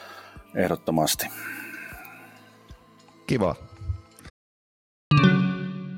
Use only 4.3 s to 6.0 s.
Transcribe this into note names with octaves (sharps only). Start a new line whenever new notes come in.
D3
C#3
F#3